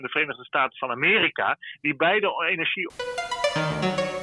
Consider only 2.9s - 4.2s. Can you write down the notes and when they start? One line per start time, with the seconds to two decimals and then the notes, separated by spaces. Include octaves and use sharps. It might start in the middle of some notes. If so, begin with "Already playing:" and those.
2.99 B4
3.18 F5
3.31 B5
3.44 D5
3.56 D#3
3.70 D2
3.82 F#3
3.98 C#5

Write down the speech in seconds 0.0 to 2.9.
de Verenigde Staten van Amerika, die beide energie